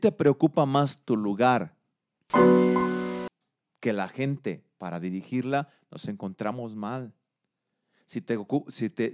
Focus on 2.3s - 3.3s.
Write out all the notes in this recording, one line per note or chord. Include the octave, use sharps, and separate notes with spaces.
F#3 B3 D4 C6
C6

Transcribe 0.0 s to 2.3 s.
te preocupa más tu lugar